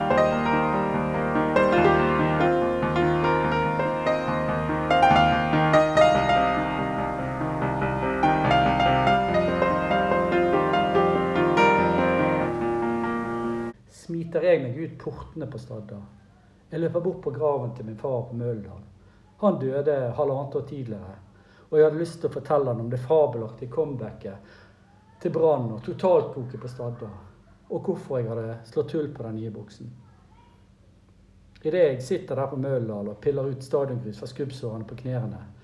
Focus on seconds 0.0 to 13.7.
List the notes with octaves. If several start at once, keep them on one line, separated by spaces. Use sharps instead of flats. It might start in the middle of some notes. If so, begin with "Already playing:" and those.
Already playing: D#2 D#3 G3 A#3 F5 G5
D#2 C5
D#5
A#3
A#4
D#3
G3
D#2
A#3
D#3
G3 C5
F4
D#2
G4
A#3
D#3
C4 F4
D#2
D#2
F4
D#3
C4 A#4
D#2
A#4
D#2
C5
D#3
C4 D#5
D#2
D#2
D#3
C4 F5
G5
D#2
F5
D#2
D#3
D#3 D#5
C2 D#5
F5
C2
F5
C3
D#3
C2
C2
C3
D#3
C2
C2
C3
D#3 G5
C2
F5
C2
F5
C3
G3 F5
F2
D#5
C4
C5
D#3
G3 F5
F2 C5
C4 F4
D#3 G4
G3 F5
F2 G4
C4
D#3 F4
G3 A#4
F2
C4
D#3
A#2
A#2
A#3
A#3
A#2
A#2